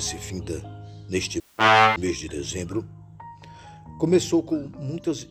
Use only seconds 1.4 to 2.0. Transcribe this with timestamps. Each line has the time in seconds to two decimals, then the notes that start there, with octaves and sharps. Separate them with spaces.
1.59 A2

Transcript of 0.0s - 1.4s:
se finda neste